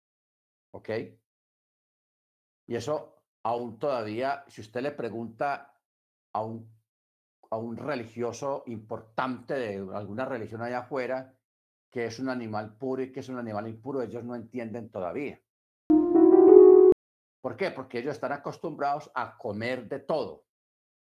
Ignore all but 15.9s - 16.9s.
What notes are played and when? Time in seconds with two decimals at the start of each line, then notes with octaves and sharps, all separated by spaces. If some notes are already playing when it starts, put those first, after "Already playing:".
Already playing: D#4 F4
16.15 E4 F#4
16.31 F4 G4
16.48 F#4 G#4